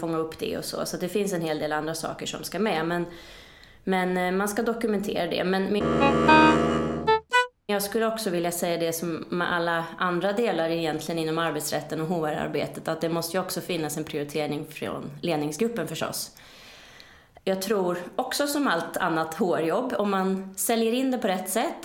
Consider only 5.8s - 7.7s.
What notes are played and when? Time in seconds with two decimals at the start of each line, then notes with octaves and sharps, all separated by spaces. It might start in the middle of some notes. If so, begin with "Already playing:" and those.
Already playing: D#2 C#3 E3
6.01 C#4
6.27 D#4
7.05 A4
7.32 B4